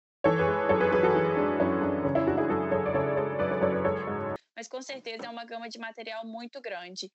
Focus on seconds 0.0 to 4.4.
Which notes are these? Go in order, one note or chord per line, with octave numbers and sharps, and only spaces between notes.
E3 A4 C#5
G#4 B4
G#3
F#2 A4 C#5
G#4 B4
F#2 G#4 B4
F#4 A4
E3
G#3 D4
F#2 C#4 E4
F#2 D4
C#3 C#4
C#4 E4
G#3 D4 F#4
E4 G#4
F#2 F#4 A4
F#2 A4 C#5
D5
C#3 A4 C#5
G#3 A4 C#5
F#2 B4 D5
A4 C#5
F#2 A4 C#5
B4 D5
G#3 A4 C#5
G#2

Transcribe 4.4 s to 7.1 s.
mas com certeza é uma gama de material muito grande.